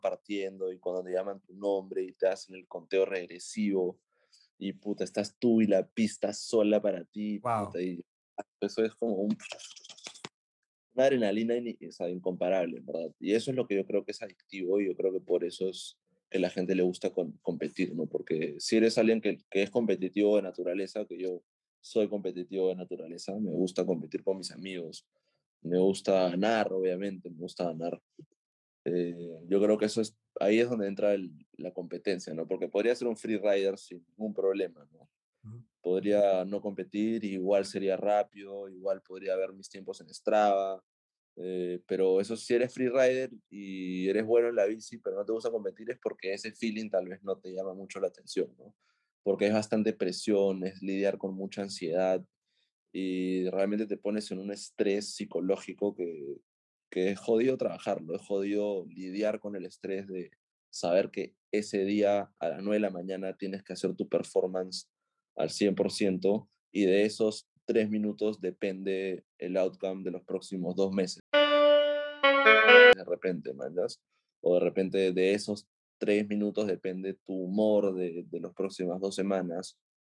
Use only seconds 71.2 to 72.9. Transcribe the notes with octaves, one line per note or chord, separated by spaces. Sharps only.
D4
C#4
A3
B3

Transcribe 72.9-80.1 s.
de repente, ¿mandas? O de repente de esos tres minutos depende tu humor de, de las próximas dos semanas